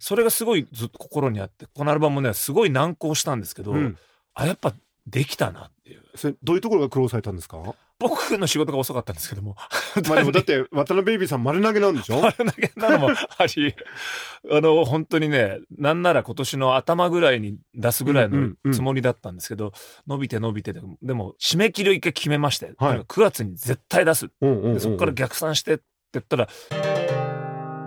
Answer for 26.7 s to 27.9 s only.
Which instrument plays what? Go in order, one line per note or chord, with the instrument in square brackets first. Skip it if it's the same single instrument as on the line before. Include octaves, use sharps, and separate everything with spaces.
[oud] D#3 G3
D#3 G3
D3 F3
C3 D#3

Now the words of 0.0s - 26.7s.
それがすごいずっと心にあって、このアルバムね、すごい難航したんですけど、うん。あ、やっぱできたなっていう。それどういうところが苦労されたんですか？僕の仕事が遅かったんですけども。まあでもだって渡辺ベイビーさん丸投げなんでしょ？あれだけなのもあり、あの、本当にね、なんなら今年の頭ぐらいに出すぐらいのつもりだったんですけど、伸びて伸びてで、でも、締め切りを一回決めまして、はい9月に絶対出す。うんうんうんうんでそこから逆算してって言ったら、